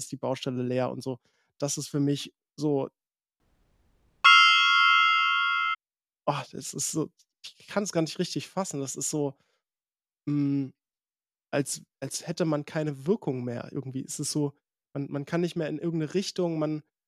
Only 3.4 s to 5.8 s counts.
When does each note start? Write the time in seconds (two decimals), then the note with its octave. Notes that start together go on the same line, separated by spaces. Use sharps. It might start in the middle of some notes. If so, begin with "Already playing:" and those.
4.25 C#6 E6 F6 C7 F7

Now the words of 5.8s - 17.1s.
oh, das ist so, ich kann es gar nicht richtig fassen. Das ist so, mh, hm, als, als hätte man keine Wirkung mehr. Irgendwie ist es so, man, man kann nicht mehr in irgendeine Richtung, man,